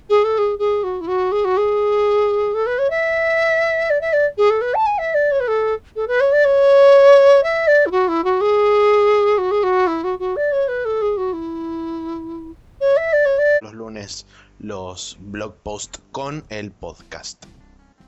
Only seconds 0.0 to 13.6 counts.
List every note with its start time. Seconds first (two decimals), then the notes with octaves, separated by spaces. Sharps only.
0.09 G#4
0.24 A4
0.38 G#4
0.59 G#4
0.83 F#4
1.01 E4
1.07 F#4
1.32 G#4
1.44 F#4
1.57 G#4
2.54 A4
2.66 B4
2.78 C#5
2.90 E5
3.90 D5
4.01 E5
4.13 D5
4.37 G#4
4.50 A4
4.61 B4
4.74 A5
4.86 G#5
4.98 E5
5.14 D5
5.31 C#5
5.40 B4
5.48 A4
5.96 A4
6.08 B4
6.20 C#5
6.32 D5
6.45 C#5
7.43 E5
7.67 D5
7.86 E4
7.91 F#4
8.08 E4
8.24 F#4
8.41 G#4
9.38 F#4
9.51 G#4
9.63 F#4
9.87 E4
10.04 F#4
10.19 F#4
10.36 D5
10.52 C#5
10.68 B4
10.85 A4
11.02 G#4
11.17 F#4
11.33 E4
12.81 C#5
12.97 E5
13.13 D5
13.25 C#5
13.38 D5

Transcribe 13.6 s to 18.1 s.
los lunes los blog posts con el podcast